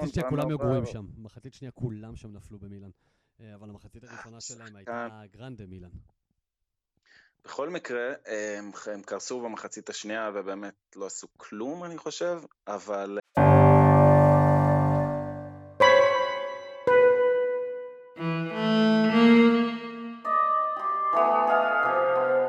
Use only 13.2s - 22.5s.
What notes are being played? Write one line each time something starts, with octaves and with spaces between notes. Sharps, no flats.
G1 D5
C5 C#5 B5
B4
E3
A3
A#3
D5 D#5
G4 C6
E3 A3 B3
G#4 D#5 F5
C3 F3
B3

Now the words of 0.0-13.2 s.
מחצית שנייה כולם היו גרועים שם. מחצית שנייה כולם שם נפלו במילאן. אה, אבל המחצית הראשונה שלהם הייתה גרנדה מילאן. בכל מקרה, הם, הם קרסו במחצית השנייה ובאמת לא עשו כלום, אני חושב, אבל...